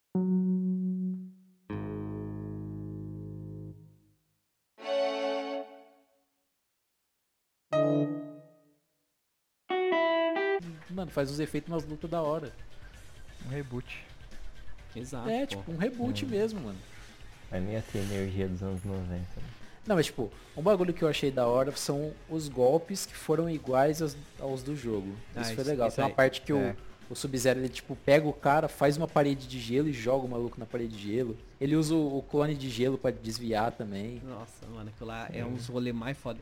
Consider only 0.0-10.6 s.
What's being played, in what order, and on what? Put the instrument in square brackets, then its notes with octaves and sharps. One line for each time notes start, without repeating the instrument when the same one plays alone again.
[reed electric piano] F#3
[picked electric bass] G#1 G#2
[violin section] A3 C#4 C#5 F#5
[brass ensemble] D3 E3 [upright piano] D#5
[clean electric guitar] F#4
E4
G4